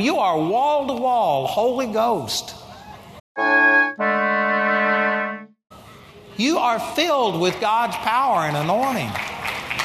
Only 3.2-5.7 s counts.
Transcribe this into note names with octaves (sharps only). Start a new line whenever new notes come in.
A2 D4 C#5 G#5
D3 G#3 A3